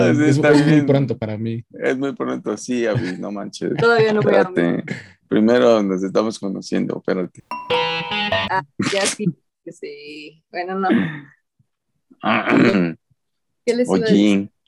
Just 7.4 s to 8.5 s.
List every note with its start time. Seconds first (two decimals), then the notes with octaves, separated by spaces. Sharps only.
7.51 B5
7.71 E3 B4 A#5
8.11 G#3
8.32 G2 E5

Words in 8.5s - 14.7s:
Ah, ya sí, sí. Bueno, no. ¿Qué les iba a decir?